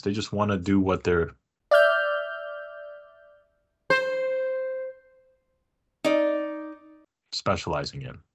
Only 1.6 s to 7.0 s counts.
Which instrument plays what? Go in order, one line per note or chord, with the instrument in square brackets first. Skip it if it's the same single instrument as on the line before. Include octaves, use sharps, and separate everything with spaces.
[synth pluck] D5 E5 F6 G6
[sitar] C5
[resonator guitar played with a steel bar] D#4 D5